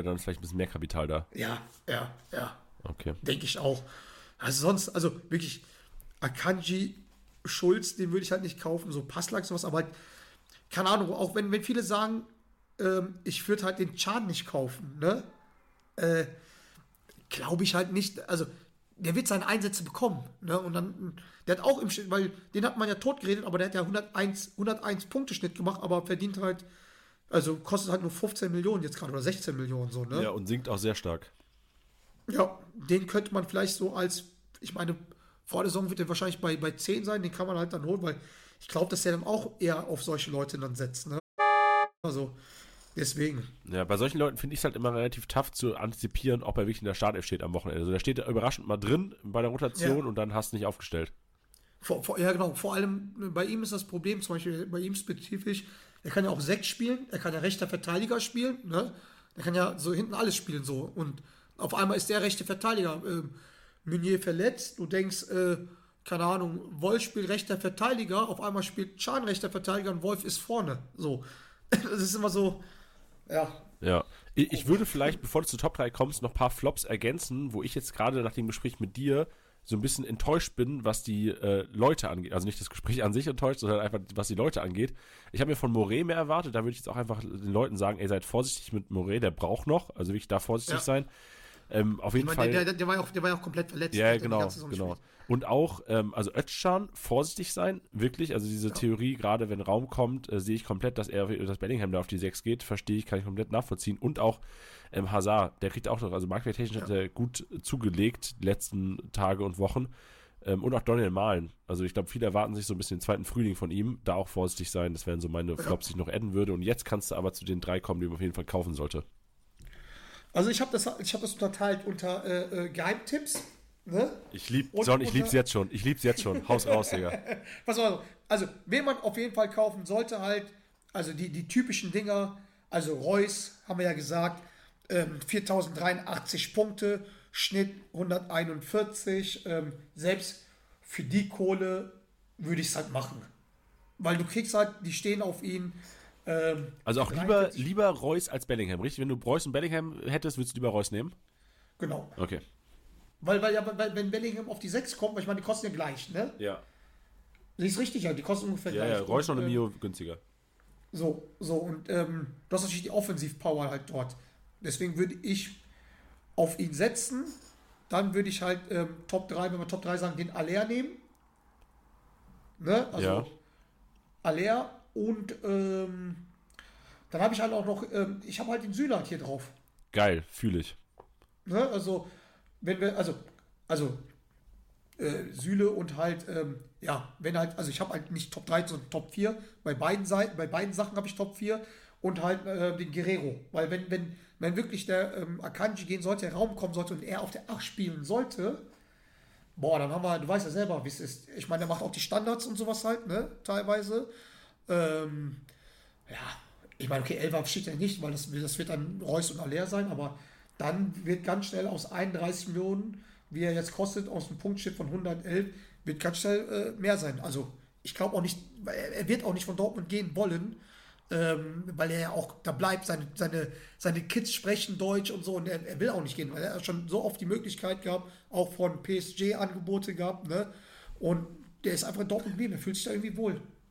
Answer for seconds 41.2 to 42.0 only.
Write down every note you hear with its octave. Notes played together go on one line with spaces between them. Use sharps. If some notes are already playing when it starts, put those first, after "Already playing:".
G#4 D5